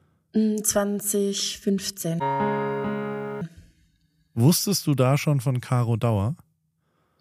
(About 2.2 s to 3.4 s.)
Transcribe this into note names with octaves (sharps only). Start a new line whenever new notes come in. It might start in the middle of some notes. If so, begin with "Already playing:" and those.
Already playing: C#3 A#5
G#3
G#3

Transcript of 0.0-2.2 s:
2015.